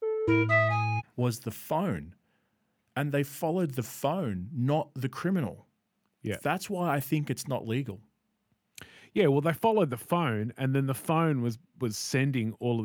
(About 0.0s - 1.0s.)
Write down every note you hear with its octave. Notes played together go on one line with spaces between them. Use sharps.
A4
A2 E4 A#4
E5 D#6
G#5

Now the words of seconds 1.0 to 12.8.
Was the phone, and they followed the phone, not the criminal. Yeah. That's why I think it's not legal. Yeah, well, they followed the phone, and then the phone was was sending all of